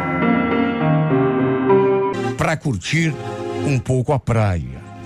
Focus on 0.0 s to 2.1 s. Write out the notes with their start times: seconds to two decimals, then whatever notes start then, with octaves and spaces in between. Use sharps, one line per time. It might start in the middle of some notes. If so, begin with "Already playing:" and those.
Already playing: F2 D#3
0.22 A#3
0.51 A#3
0.80 D#3
1.10 C3
1.39 C3
1.69 G3